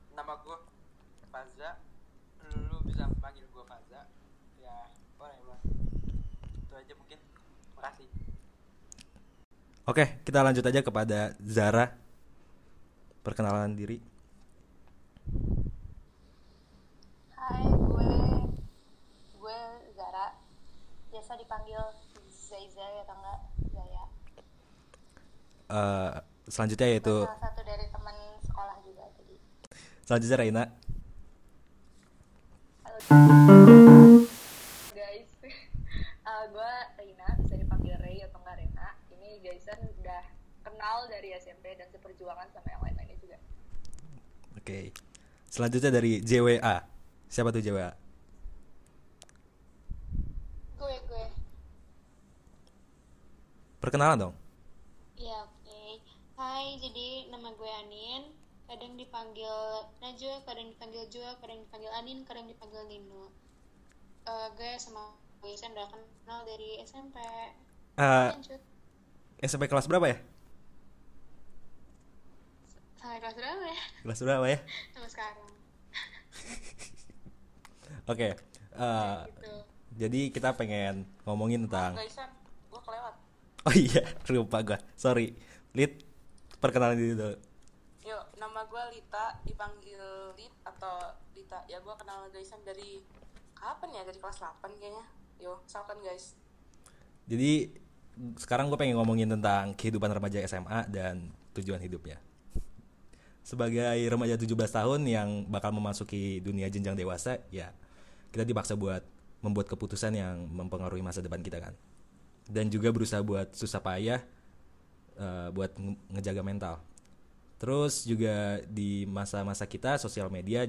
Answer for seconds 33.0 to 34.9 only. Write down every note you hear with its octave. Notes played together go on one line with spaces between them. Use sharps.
D3
D3
G3
A#3
D3